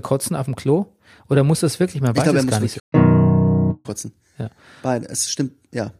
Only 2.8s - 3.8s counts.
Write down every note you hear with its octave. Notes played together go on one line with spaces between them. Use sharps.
F#2 B2 D#3